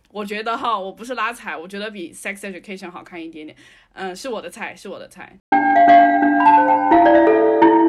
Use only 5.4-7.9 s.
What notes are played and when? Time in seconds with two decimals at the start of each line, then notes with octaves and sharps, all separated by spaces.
5.52 D4 G5
5.76 F5
5.88 D4 F5
5.99 G5
6.22 D4
6.40 B5
6.46 A5
6.57 C5
6.68 G5
6.91 E4 F5
7.06 D5
7.15 E5
7.27 A4
7.62 E4